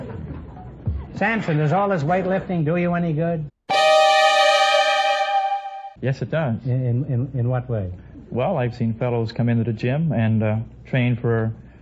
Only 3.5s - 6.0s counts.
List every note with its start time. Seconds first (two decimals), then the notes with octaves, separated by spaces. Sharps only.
3.71 D5 D#5 G5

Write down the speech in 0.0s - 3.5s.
Samson, does all this weightlifting do you any good?